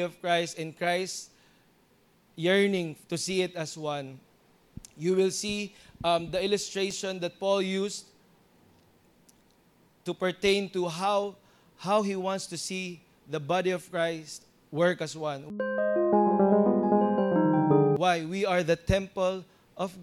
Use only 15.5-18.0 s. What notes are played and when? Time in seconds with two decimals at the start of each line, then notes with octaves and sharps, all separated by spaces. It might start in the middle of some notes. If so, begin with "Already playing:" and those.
Already playing: G#3
15.60 C5
15.78 D#5
15.96 F4
16.13 G#3 G#5
16.27 G3
16.31 C5
16.40 G3
16.48 G#3 D#5
16.66 B3 F4
16.83 G#5
16.92 G#3
17.01 C5
17.18 G3 C5
17.32 F3 D#4
17.45 D#3
17.53 D3 G5
17.71 D3 G#4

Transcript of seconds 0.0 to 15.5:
of Christ and Christ yearning to see it as one. You will see um, the illustration that Paul used to pertain to how, how he wants to see the body of Christ work as one.